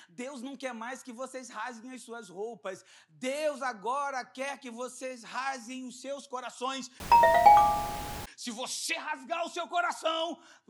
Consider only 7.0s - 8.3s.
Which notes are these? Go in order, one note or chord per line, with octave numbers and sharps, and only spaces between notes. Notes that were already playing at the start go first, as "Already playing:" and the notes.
A#5
E5
F5
G#5
D6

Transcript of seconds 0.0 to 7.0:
Deus não quer mais que vocês rasguem as suas roupas. Deus agora quer que vocês rasguem os seus corações.